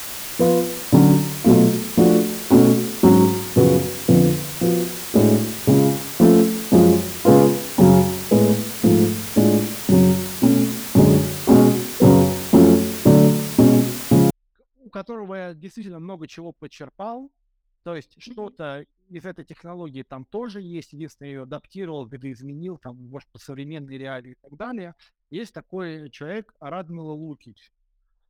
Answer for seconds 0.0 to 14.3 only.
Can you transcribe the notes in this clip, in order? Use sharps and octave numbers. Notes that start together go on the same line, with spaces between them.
F3 B3 F4
D3 F#3 C#4 F#4
B2 F#3 A3 F4
F3 A3 D4 F#4
B2 A3 C#4 F#4
G#2 F#3 C#4 F#4
F#2 C#3 F3 B3 F#4
F2 D3 F3 B3
F3 B3 F#4
A2 G#3 D4 F#4
C#3 G#3 C#4 F4
F3 A3 C#4
F#2 F3 G#3
C#3 G#3 B3 F4
F#2 C#3 F#3 C#4
A2 G#3 B3
G#2 F3 A3 F4
A2 G#3 D4 F4
F#2 C#3 F#3 C#4
B2 A3 C#4
F#2 D3 G#3
B2 G#3 C#4 F#4
F#2 C#3 F#3 B3
F#2 F3 A3 C#4 F#4
D3 F#3 A3 D4
B2 G#3 C#4
C#3 F3 G#3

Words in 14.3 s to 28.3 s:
у которого я действительно много чего подчерпал, То есть что-то из этой технологии там тоже есть, единственное, ее адаптировал, видоизменил, там, может, по современной реалии и так далее. Есть такой человек Радмила Лукич.